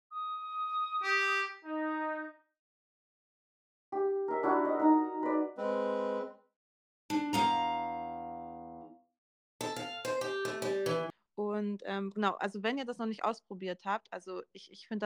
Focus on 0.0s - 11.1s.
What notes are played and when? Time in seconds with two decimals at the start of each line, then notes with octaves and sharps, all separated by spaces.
0.11 D#6
1.03 G4
1.63 D#4
3.92 G4
4.28 A#4 E5
4.43 D4 E4 F#4
4.65 D#5
4.80 D#4 A#5
5.23 B4 D5
5.58 G#3 C4 B4
7.10 D4
7.33 E2 F5 A#5
9.61 A4
9.76 F5
10.05 C5
10.21 G4
10.45 A3
10.62 G3
10.86 E3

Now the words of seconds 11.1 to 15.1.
Und ähm, genau, also wenn ihr das noch nicht ausprobiert habt, also ich, ich finde